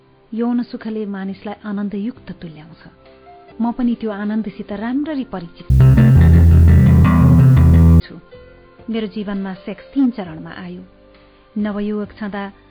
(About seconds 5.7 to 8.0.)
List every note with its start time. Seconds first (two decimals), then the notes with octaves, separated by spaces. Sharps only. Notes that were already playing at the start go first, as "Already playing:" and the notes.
Already playing: C2
5.80 C3
5.97 C3 A3
6.15 E2
6.20 E3
6.32 E2 F3
6.51 C3
6.67 C3 G3
6.86 E2
7.04 E2
7.21 C3
7.38 C3
7.56 E2
7.73 E2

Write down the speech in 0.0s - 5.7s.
यौन सुखले मानिसलाई आनन्दयुक्त तुल्याउँछ। म पनि त्यो आनन्दसित राम्ररी परिचित